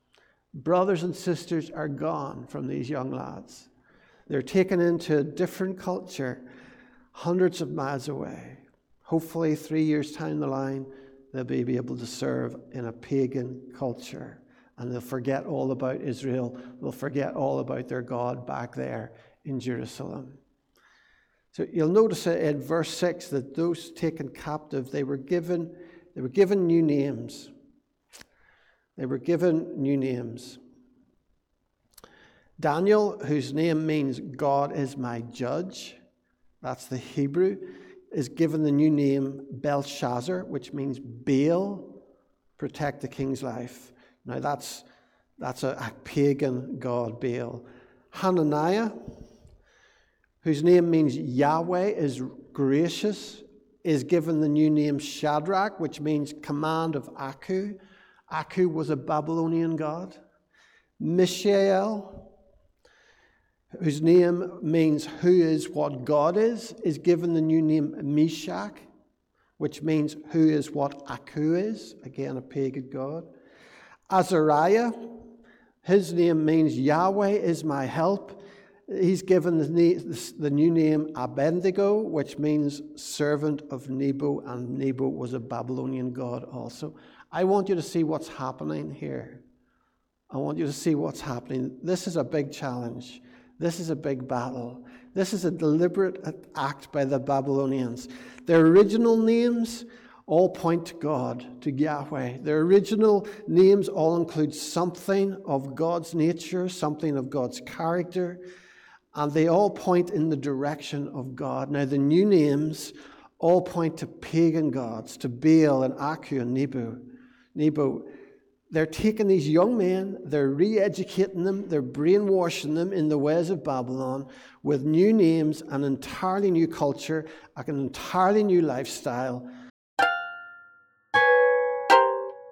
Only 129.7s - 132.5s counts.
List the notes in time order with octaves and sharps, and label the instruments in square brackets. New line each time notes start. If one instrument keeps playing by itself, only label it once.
[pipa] F5 G5 [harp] F6 F#6 A6
[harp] B4 C#5 G#5
[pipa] G4 A#4 C5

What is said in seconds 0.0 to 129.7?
Brothers and sisters are gone from these young lads. They're taken into a different culture, hundreds of miles away. Hopefully, three years' time the line, they'll be able to serve in a pagan culture. And they'll forget all about Israel. They'll forget all about their God back there in Jerusalem. So you'll notice in verse 6 that those taken captive, they were given, they were given new names. They were given new names. Daniel, whose name means God is my judge, that's the Hebrew, is given the new name Belshazzar, which means Baal, protect the king's life. Now that's, that's a, a pagan god, Baal. Hananiah, whose name means Yahweh is gracious, is given the new name Shadrach, which means command of Aku. Aku was a Babylonian god. Mishael, whose name means who is what God is, is given the new name Meshach, which means who is what Aku is, again a pagan god. Azariah, his name means Yahweh is my help. He's given the, new name Abednego, which means servant of Nebo, and Nebo was a Babylonian god also. I want you to see what's happening here. I want you to see what's happening. This is a big challenge. This is a big battle. This is a deliberate act by the Babylonians. Their original names all point to God, to Yahweh. Their original names all include something of God's nature, something of God's character, and they all point in the direction of God. Now, the new names all point to pagan gods, to Baal and Aku and Nebo. They're taking these young men, they're re educating them, they're brainwashing them in the ways of Babylon with new names, an entirely new culture, an entirely new lifestyle,